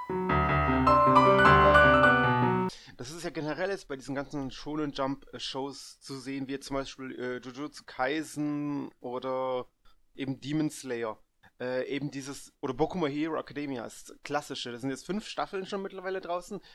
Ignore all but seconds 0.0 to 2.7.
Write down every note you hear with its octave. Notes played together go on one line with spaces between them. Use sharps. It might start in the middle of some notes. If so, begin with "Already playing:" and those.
Already playing: B5
F#3
D2
D2
C3
D4 C6 E6
C3
B5 D6
G3
F#6
D2 C6 E6
D4
D6 F#6
C3
E6
B3 D6 F#6
B2
F#3